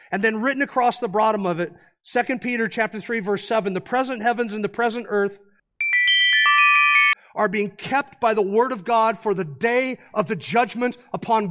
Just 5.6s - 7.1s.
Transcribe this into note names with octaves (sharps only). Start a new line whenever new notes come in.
D7
B6
G7
B6
A6
D6
D#7
D7
C#7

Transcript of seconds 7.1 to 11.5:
are being kept by the word of God for the day of the judgment upon